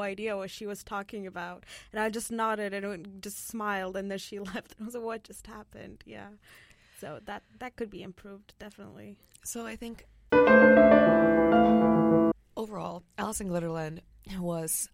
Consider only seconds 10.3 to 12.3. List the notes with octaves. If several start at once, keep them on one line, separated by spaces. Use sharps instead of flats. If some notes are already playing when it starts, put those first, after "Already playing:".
D4 B4
A3 C5
D4 C5
D4 E5
D4 D5
E3
E3
E3
A3 F5
A3
E3
E3
E3